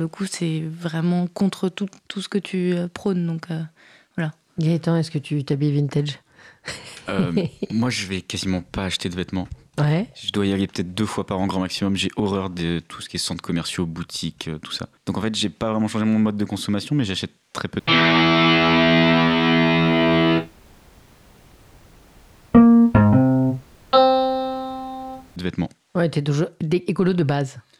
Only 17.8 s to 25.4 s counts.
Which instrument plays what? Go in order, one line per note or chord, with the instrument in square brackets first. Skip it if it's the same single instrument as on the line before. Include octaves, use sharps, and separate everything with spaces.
[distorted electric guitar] E2 E3
[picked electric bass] A#3
G#2
C3
[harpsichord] C4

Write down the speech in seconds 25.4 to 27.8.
de vêtements. Ouais, t'es toujours écolo de base.